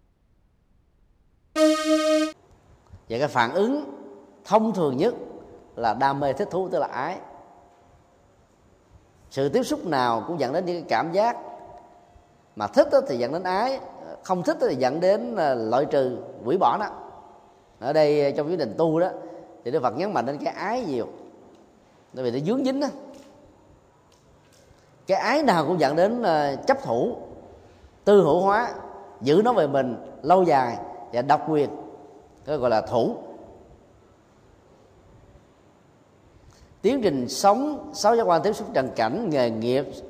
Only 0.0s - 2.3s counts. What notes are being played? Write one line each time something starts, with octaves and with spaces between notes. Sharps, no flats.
D#4 D#5